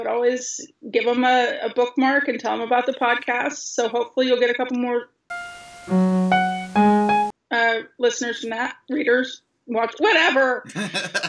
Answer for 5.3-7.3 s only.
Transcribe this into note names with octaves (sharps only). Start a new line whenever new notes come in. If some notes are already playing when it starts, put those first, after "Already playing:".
Already playing: F5
F#3
F#5
G#3 G#5
G#5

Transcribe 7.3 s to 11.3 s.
uh, listeners from that, readers, watch, whatever.